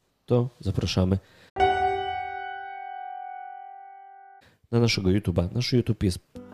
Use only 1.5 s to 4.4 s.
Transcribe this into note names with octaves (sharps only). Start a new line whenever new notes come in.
G4 F#5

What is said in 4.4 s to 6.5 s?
na naszego YouTube'a. Nasz YouTube jest